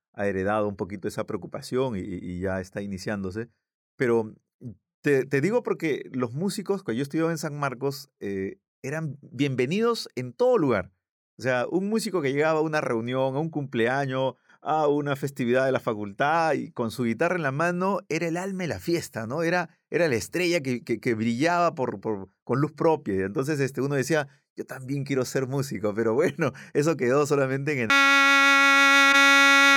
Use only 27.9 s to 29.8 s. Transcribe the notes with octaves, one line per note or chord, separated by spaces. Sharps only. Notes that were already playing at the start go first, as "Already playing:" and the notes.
Already playing: C#4
C#4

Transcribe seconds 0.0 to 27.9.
heredado un poquito esa preocupación y, ya está iniciándose. Pero te, te, digo porque los músicos, cuando yo estudiaba en San Marcos, eh, eran bienvenidos en todo lugar. O sea, un músico que llegaba a una reunión, a un cumpleaños, a una festividad de la facultad y con su guitarra en la mano era el alma de la fiesta, ¿no? Era, era la estrella que, que, brillaba por, por, con luz propia. Entonces este, uno decía, yo también quiero ser músico, pero bueno, eso quedó solamente en